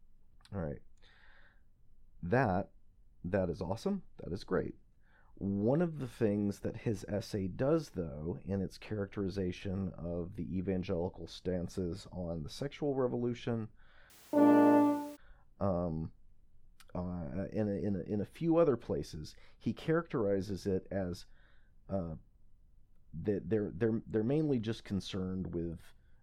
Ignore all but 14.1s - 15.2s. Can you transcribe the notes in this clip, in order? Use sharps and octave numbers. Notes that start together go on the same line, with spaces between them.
A#2 G#3 D4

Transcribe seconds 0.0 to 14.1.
All right. That that is awesome. That is great. One of the things that his essay does, though, in its characterization of the evangelical stances on the sexual revolution,